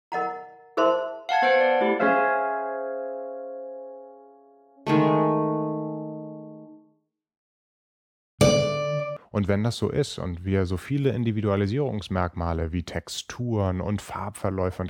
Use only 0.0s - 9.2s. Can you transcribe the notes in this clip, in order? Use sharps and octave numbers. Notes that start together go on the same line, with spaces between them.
A#4 D#5 F#5 A#5
G#4 A#4 C5 E5 A5 C6
F5 F#5 A5 G#6
B3 C5 F#5 G#6 D7
D5
A3 E4 G4
C#4 G#4 C5 E5 F5
D#3 G#3 A3
D3 D5